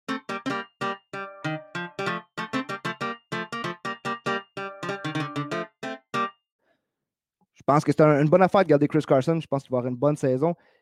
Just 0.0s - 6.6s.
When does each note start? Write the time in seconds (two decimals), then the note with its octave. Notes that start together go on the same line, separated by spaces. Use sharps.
0.08 A3 C4
0.29 G3 A#3
0.46 C4
0.50 G3 A#3
0.81 G3 A#3
1.13 G3
1.44 D#3
1.75 F3
1.99 G3
2.06 F3 A3
2.38 F3 A3
2.53 A3 C4
2.69 G3 A#3
2.85 F3 A3
3.01 G3 A#3
3.32 F3 A3
3.52 A#3
3.64 F3 A3
3.85 G3 A#3
4.05 G3 A#3
4.26 G3 A#3
4.57 G3
4.83 F3
4.89 G3
5.04 D#3
5.15 D#3
5.20 D3
5.36 D3
5.51 F3 A3
5.83 A3 C4
6.14 G3 A#3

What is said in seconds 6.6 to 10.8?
je pense que c'est une bonne affaire de garder Chris Carson. Je pense qu'il va avoir une bonne saison.